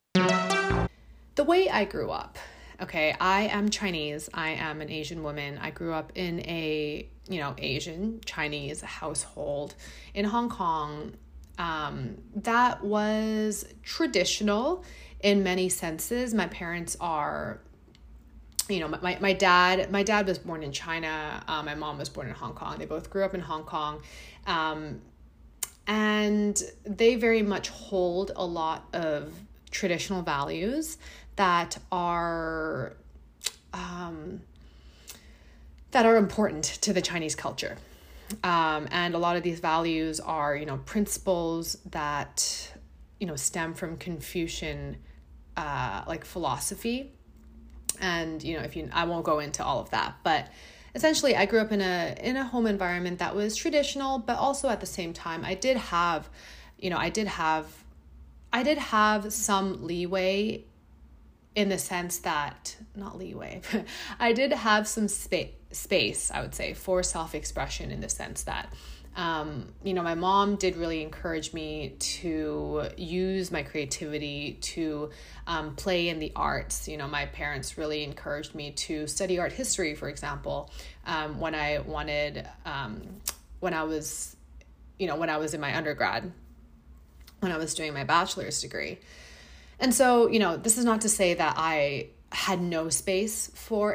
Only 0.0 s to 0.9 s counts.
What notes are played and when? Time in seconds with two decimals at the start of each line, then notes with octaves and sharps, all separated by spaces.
0.15 F#3
0.29 E5
0.50 G4
0.70 A#1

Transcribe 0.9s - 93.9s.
the way I grew up, okay, I am Chinese. I am an Asian woman. I grew up in a, you know, Asian Chinese household in Hong Kong. Um, that was traditional in many senses. My parents are you know my, my dad my dad was born in china um, my mom was born in hong kong they both grew up in hong kong um, and they very much hold a lot of traditional values that are um, that are important to the Chinese culture. Um, and a lot of these values are, you know, principles that, you know, stem from Confucian, uh, like philosophy. And you know, if you, I won't go into all of that, but essentially, I grew up in a in a home environment that was traditional, but also at the same time, I did have, you know, I did have, I did have some leeway in the sense that not leeway i did have some space space i would say for self-expression in the sense that Um, you know, my mom did really encourage me to use my creativity to um, play in the arts. You know, my parents really encouraged me to study art history, for example, um, when I wanted, um, when I was, you know, when I was in my undergrad, when I was doing my bachelor's degree. And so, you know, this is not to say that I had no space for